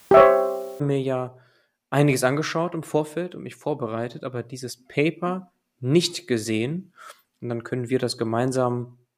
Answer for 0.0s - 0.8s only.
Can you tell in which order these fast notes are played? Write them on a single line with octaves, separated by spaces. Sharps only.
G4 E5 C#5 C5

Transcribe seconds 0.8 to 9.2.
mir ja einiges angeschaut im Vorfeld und mich vorbereitet, aber dieses Paper nicht gesehen. Und dann können wir das gemeinsam